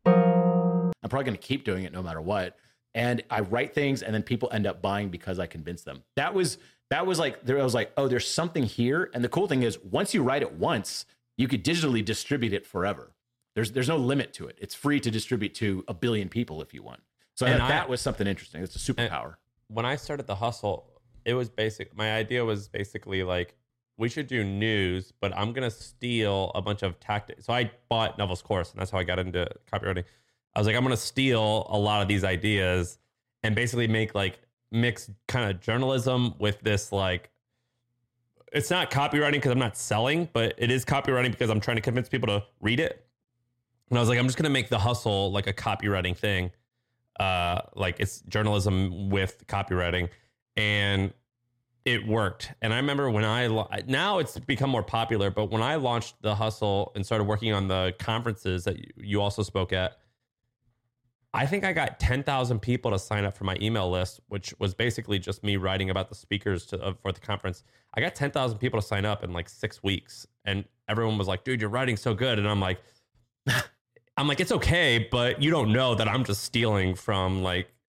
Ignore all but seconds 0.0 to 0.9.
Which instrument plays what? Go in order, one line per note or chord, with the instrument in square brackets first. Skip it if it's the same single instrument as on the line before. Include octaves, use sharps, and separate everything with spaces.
[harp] F3 F#3 A#4 C5 C#6 D#6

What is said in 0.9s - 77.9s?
I'm probably going to keep doing it no matter what. And I write things, and then people end up buying because I convince them. That was that was like there. I was like, oh, there's something here. And the cool thing is, once you write it once, you could digitally distribute it forever. There's there's no limit to it. It's free to distribute to a billion people if you want. So I, that was something interesting. It's a superpower. When I started the hustle, it was basic. My idea was basically like we should do news, but I'm gonna steal a bunch of tactics. So I bought Neville's course, and that's how I got into copywriting. I was like, I'm gonna steal a lot of these ideas and basically make like mix kind of journalism with this like it's not copywriting because I'm not selling, but it is copywriting because I'm trying to convince people to read it. And I was like, I'm just gonna make the hustle like a copywriting thing. Uh like it's journalism with copywriting. And it worked. And I remember when I now it's become more popular, but when I launched the hustle and started working on the conferences that you also spoke at, I think I got 10,000 people to sign up for my email list, which was basically just me writing about the speakers to, uh, for the conference. I got 10,000 people to sign up in like 6 weeks and everyone was like, "Dude, you're writing so good." And I'm like I'm like, "It's okay, but you don't know that I'm just stealing from like